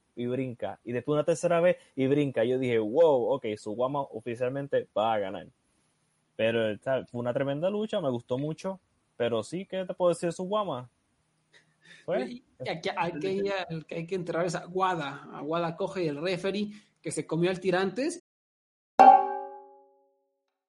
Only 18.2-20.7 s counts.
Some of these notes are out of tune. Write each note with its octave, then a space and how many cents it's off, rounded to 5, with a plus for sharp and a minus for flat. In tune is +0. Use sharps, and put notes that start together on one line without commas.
C#4 +0 G4 +0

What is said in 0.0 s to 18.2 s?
y brinca. Y después una tercera vez y brinca. Yo dije, wow, ok, su guama oficialmente va a ganar. Pero ¿sabes? fue una tremenda lucha, me gustó mucho. Pero sí, ¿qué te puedo decir de su guama? Pues, Y aquí hay que, el que hay que enterrar es Aguada. Aguada coge el referee que se comió al tirantes